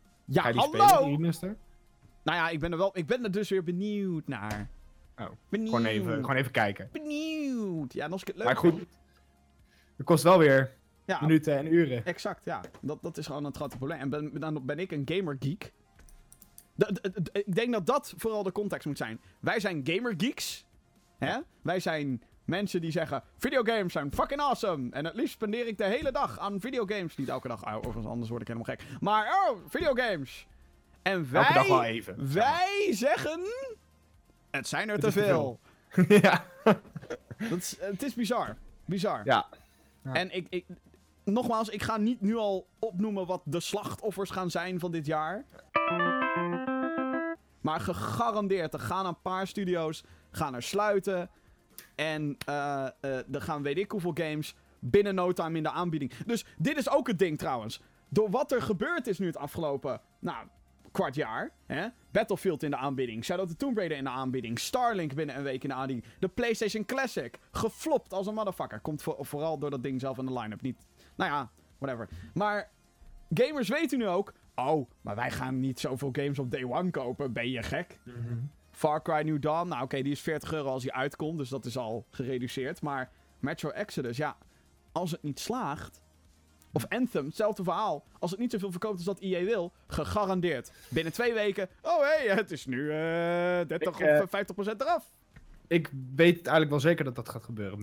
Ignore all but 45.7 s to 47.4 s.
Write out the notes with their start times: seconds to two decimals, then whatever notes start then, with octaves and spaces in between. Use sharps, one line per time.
45.76 E4 D5
45.88 F3 E5
45.99 D5
46.06 C4
46.22 E4 C5
46.36 F3
46.53 C4
46.67 C4
46.83 E4
46.98 C4
47.13 E4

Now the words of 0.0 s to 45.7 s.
Ja, hallo! spelen? Nou ja, ik ben er wel. Ik ben er dus weer benieuwd naar. Oh, Benieuwd. gewoon even, gewoon even kijken. Benieuwd. Ja, als ik het leuk Maar goed, vind- het kost wel weer Ja, minuten en uren. exact. Ja, dat, dat is gewoon een grote probleem. En ben, dan ben ik een gamer geek. De- de- de- ik denk dat dat vooral de context moet zijn. Wij zijn gamer geeks. Hè? Wij zijn mensen die zeggen: videogames zijn fucking awesome. En het liefst spendeer ik de hele dag aan videogames. Niet elke dag, oh, overigens, anders word ik helemaal gek. Maar oh, videogames. En wij, Elke dag wel even. wij zeggen: het zijn er Het te is te veel. ja. Dat is, het is bizar. Bizar. ja. En ik, ik, nogmaals, ik ga niet nu al opnoemen wat de slachtoffers gaan zijn van dit jaar.